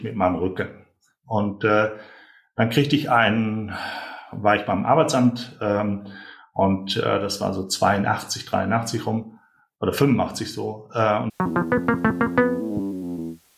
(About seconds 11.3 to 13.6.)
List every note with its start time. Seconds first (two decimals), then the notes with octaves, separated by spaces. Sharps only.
11.40 F#3
11.45 F2
11.50 E2
11.56 F3
11.72 F2 B3
11.88 A#3
12.05 A3
12.21 A#3
12.38 B3
12.59 A2
12.70 G#2
12.80 G2
12.92 F#2
13.02 F2
13.18 E2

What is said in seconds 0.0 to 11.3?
mit meinem Rücken. Und äh, dann kriegte ich einen war ich beim Arbeitsamt ähm, und äh, das war so 82, 83 rum oder 85 so. Äh, und